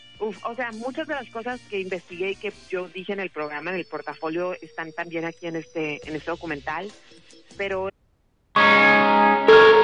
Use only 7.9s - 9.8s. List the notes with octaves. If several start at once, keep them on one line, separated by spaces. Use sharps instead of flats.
G#3 C#4 D#4 C#6
A4 A#4 C#5 F6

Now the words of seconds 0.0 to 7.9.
uf, o sea, muchas de las cosas que investigué y que yo dije en el programa, en el portafolio, están también aquí en este, en este documental. Pero